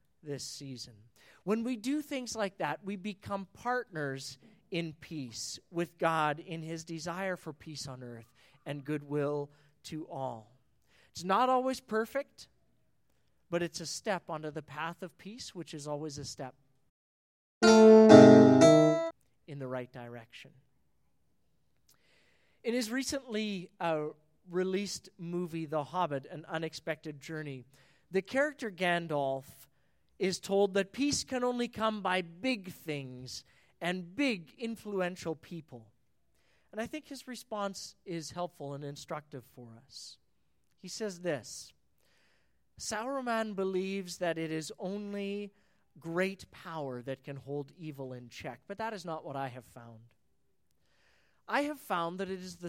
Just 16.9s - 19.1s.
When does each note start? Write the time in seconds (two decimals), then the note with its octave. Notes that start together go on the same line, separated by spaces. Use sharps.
17.63 A3 F4 A4
18.10 G#2 C3
18.61 D#3 E4